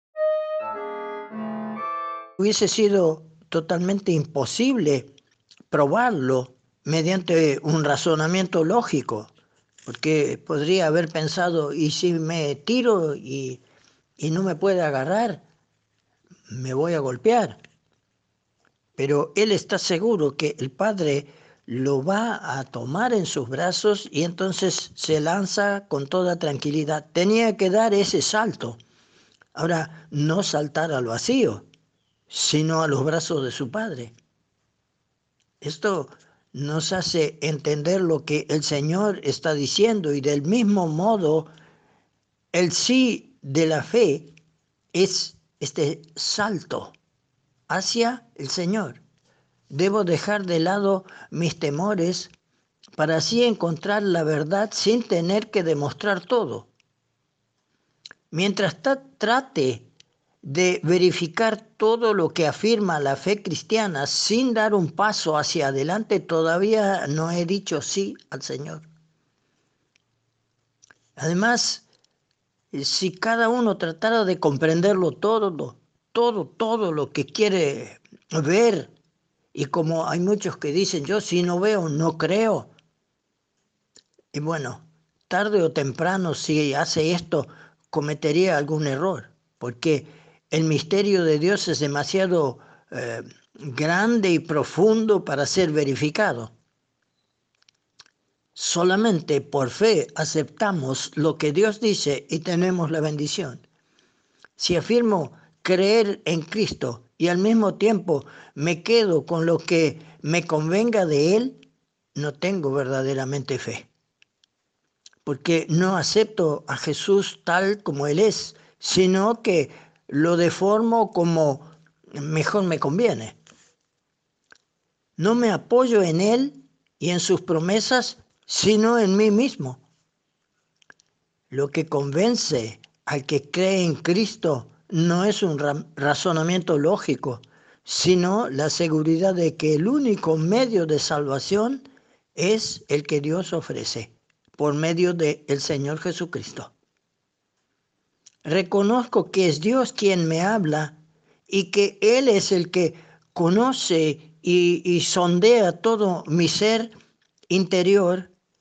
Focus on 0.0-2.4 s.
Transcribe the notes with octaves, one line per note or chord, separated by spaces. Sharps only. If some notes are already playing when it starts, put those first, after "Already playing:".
D#5
A2 G#3 A5 E6
D#3 G3 A#3 C#4 D4 G#4
C2 A#2 C#3 F3 A3
E3 A4 C5 A5 C#6 D6